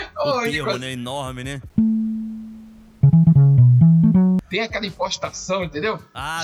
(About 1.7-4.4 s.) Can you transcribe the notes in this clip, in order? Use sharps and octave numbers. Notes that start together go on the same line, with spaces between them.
A3
C#3
E3
E3
C#3
B2
E3
A3
F#3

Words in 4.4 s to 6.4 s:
tem aquela impostação, entendeu? Ah.